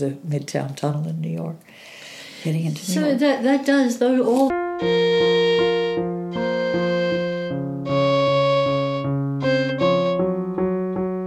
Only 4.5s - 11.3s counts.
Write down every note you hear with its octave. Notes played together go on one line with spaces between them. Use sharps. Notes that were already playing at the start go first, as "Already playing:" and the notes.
Already playing: F4
F3 A#4
F3
F4
F3
A#3 C5
F3
F3
C#3
C#3 C#5
C#3
C#3
C#3
C4 C5
F3 C#5
F#3
F#3
F#3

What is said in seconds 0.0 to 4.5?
the Midtown Tunnel in New York, getting into So that that does though all